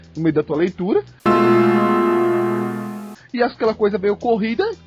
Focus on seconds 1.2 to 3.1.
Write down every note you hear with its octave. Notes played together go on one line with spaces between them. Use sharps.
B2 G#3 A3 F4 E6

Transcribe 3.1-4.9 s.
E aquela coisa veio corrida.